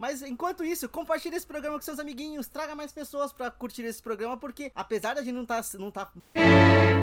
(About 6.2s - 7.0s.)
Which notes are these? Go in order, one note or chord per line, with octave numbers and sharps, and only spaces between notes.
G2 F3 C#4 E4 A4